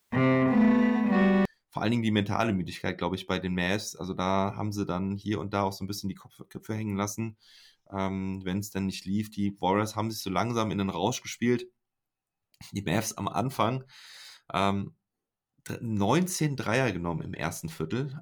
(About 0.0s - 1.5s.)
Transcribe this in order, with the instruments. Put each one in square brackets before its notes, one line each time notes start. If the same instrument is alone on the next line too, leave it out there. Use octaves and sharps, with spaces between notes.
[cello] C3
A3 B3
G3 F#4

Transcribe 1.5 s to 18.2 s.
vor allen Dingen die mentale Müdigkeit, glaube ich, bei den Mavs. Also da haben sie dann hier und da auch so ein bisschen die Kopf, Köpfe hängen lassen, ähm, wenn es dann nicht lief. Die Warriors haben sich so langsam in den Rausch gespielt. Die Mavs am Anfang ähm, 19 Dreier genommen im ersten Viertel.